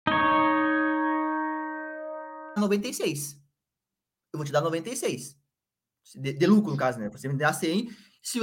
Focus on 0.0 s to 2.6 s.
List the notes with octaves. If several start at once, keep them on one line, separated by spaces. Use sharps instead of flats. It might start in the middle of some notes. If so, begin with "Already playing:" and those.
D#4 C#5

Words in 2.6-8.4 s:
96. Eu vou te dar 96. De, de lucro, no caso, né? Você me dá 100. Se